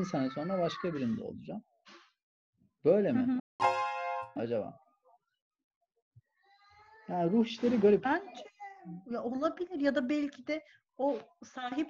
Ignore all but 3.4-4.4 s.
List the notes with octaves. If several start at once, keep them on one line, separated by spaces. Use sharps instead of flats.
C5 F5 G#5 A#5 C6